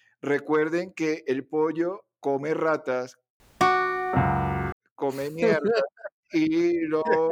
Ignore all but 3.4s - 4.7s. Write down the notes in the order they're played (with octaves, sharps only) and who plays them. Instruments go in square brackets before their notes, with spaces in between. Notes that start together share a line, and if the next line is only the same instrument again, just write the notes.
[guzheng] F#4 [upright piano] D6
[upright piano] C#2 F#2